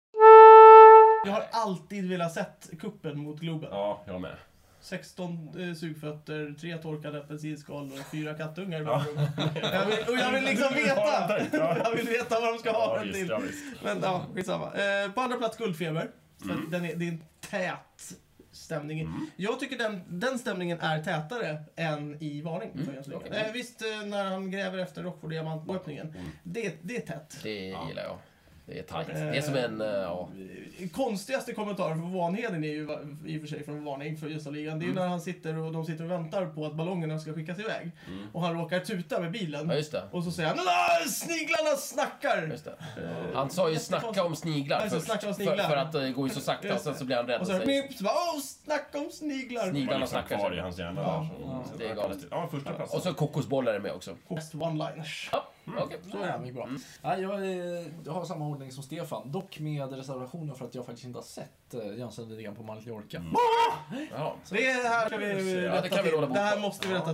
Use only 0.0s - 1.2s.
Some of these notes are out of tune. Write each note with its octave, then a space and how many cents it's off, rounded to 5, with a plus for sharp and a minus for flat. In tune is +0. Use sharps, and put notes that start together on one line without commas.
A4 +5